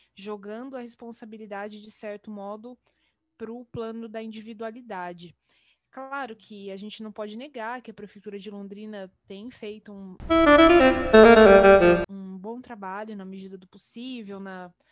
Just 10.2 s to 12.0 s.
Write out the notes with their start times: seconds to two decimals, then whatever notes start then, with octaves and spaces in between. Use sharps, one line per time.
10.30 E4
10.46 D4
10.58 E4
10.69 F4
10.80 C4
11.14 A3
11.24 A#3
11.36 A3
11.47 G3
11.64 G3
11.81 F3